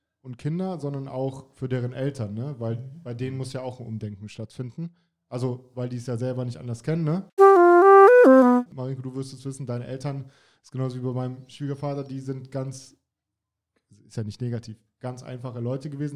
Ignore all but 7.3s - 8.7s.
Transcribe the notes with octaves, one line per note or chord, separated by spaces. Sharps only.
G4
F4
G4
B4
C4
B3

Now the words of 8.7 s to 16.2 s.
Marinko, du wirst es wissen, deine Eltern, ist genauso wie bei meinem Schwiegervater, die sind ganz, ist ja nicht negativ, ganz einfache Leute gewesen.